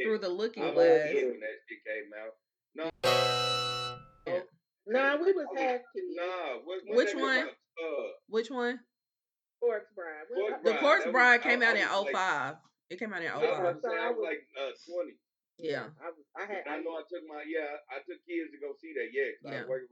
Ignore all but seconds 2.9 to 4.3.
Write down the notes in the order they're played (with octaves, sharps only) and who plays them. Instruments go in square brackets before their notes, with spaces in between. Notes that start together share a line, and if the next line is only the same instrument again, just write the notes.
[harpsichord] B2 F#4 D#5 [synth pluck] C5 C#5 E5 [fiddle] E6 F#6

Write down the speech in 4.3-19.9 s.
Yeah. No, we was I was- nah. What, what Which one? out? Uh, Which one? Corpse Bride. We- Corpse The Bride, Corpse that was- Bride I- came I out in was like- 05. It came out in I was about 05. I was like uh, 20. Yeah. I, was, I had. I know I took my yeah, I took kids to go see that. Yeah, 'cause I Yeah. was working